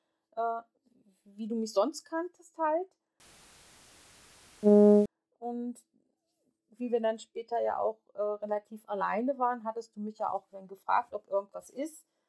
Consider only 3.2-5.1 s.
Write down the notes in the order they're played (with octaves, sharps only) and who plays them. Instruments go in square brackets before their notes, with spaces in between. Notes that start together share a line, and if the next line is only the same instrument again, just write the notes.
[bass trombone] G#3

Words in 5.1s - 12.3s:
Und wie wir dann später ja auch äh, relativ alleine waren, hattest du mich ja auch dann gefragt, ob irgendwas ist.